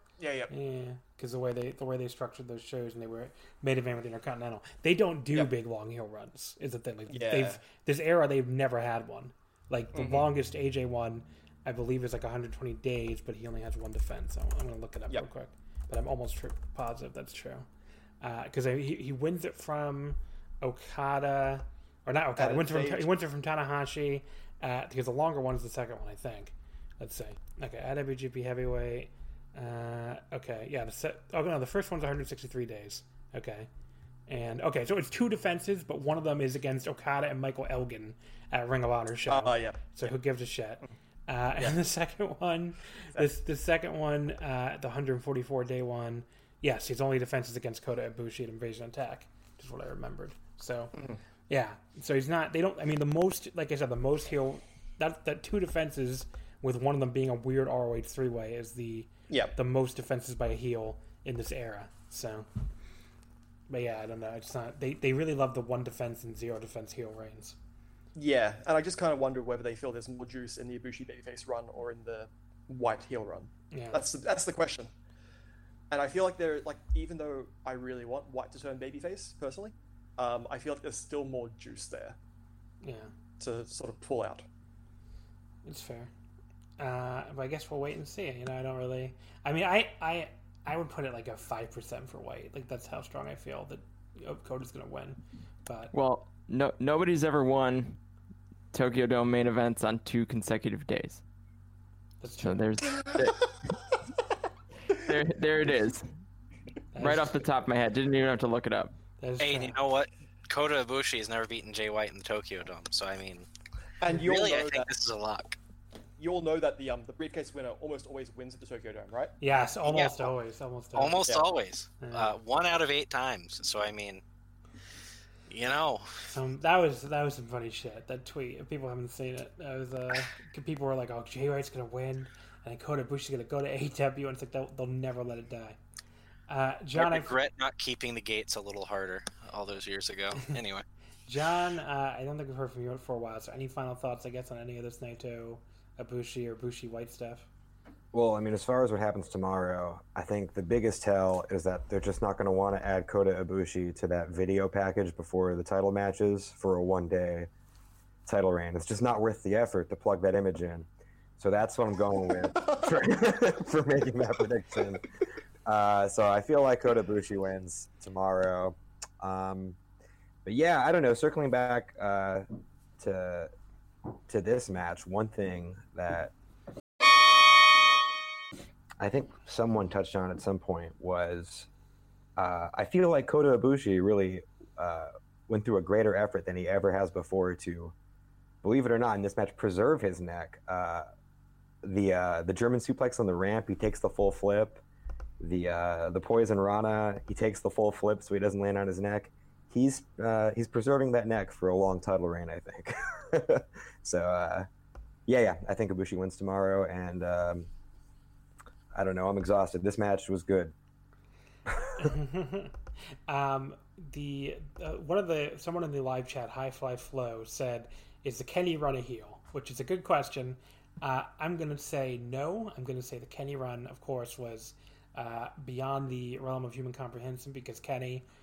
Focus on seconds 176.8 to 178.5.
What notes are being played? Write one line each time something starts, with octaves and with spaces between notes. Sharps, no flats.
D#5 C#6